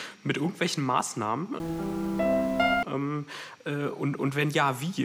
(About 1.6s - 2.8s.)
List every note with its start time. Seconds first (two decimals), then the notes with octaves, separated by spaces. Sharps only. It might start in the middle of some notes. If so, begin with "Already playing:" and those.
Already playing: E3
1.78 G3
2.19 C4 E5
2.60 F5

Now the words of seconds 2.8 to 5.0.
Ähm, äh, und, und wenn ja, wie?